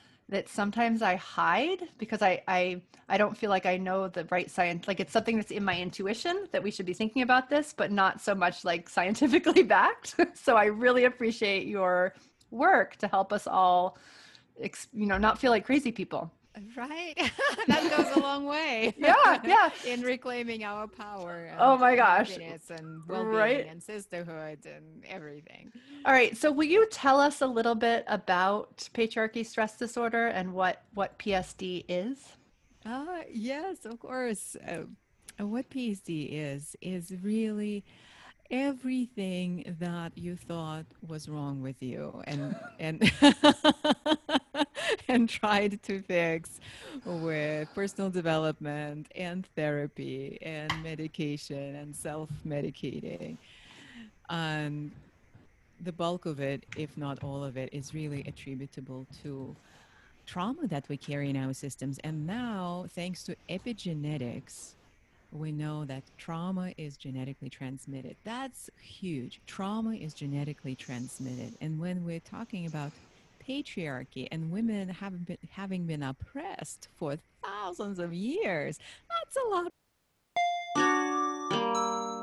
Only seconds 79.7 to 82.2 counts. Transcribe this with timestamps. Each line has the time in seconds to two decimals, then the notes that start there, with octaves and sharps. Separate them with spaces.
80.36 F5
80.75 D4 F#4 C#5 D6
81.51 G3 A#3
81.75 E6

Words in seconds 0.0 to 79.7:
That sometimes I hide because I, I I don't feel like I know the right science. Like it's something that's in my intuition that we should be thinking about this, but not so much like scientifically backed. so I really appreciate your work to help us all, you know, not feel like crazy people. Right. that goes a long way. yeah, yeah. In reclaiming our power. oh my gosh. And well-being right? and sisterhood and everything. All right. So will you tell us a little bit about patriarchy stress disorder and what what PSD is? Uh, yes, of course. Uh, what PSD is is really everything that you thought was wrong with you and and and tried to fix with personal development and therapy and medication and self-medicating and the bulk of it if not all of it is really attributable to trauma that we carry in our systems and now thanks to epigenetics we know that trauma is genetically transmitted. That's huge. Trauma is genetically transmitted. And when we're talking about patriarchy and women having been, having been oppressed for thousands of years, that's a lot